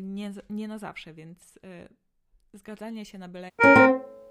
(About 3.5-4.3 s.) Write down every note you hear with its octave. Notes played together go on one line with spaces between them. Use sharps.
C#4 A#4
C4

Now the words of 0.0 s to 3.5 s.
nie, nie na zawsze, więc zgadzanie się na byle